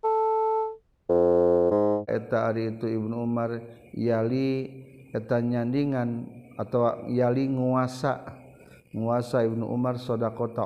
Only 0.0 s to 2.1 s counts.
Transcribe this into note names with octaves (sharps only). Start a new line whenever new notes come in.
A4
F2
G#2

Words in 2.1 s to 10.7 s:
eta ari itu Ibnu Umar yali eta nyandingan atau yali nguasa nguasa Ibnu Umar sodakota